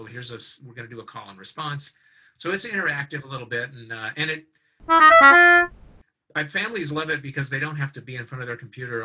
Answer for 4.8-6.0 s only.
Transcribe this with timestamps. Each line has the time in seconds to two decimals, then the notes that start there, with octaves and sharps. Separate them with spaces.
4.90 E4
5.00 D#4
5.11 E5
5.21 C#4
5.32 F4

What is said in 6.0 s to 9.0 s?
my families love it because they don't have to be in front of their computer